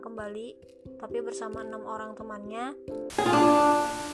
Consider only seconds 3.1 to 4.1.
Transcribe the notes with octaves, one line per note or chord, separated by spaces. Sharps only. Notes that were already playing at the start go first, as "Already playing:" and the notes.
G#4
F4
D4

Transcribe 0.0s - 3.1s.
kembali, tapi bersama enam orang temannya,